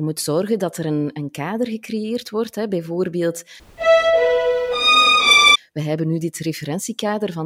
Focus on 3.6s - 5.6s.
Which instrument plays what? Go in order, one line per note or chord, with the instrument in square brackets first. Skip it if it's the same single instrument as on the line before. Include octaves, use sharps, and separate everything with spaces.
[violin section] E5
B4
D#6
D6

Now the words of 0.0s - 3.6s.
moet zorgen dat er een, een kader gecreëerd wordt. Hè. Bijvoorbeeld,